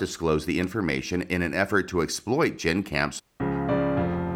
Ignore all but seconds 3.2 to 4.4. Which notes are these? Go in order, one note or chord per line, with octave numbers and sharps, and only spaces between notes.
C#2 C#3 F3
C#2 C#3 F3 D5
F1 F2 F3